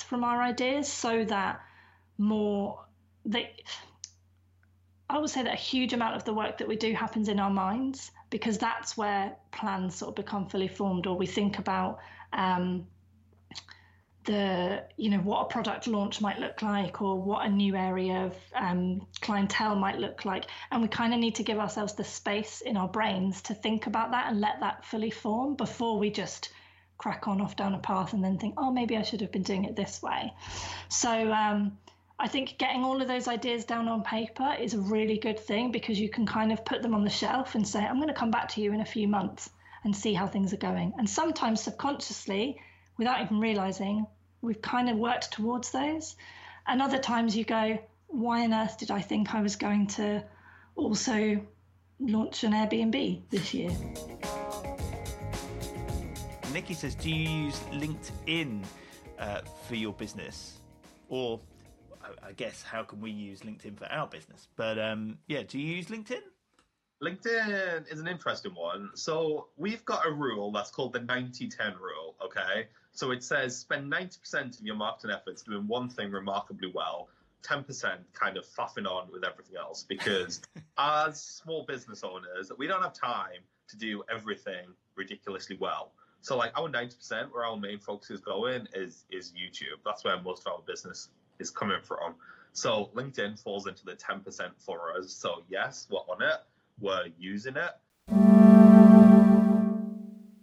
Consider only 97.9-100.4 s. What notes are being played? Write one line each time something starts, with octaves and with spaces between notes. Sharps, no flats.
G3 A3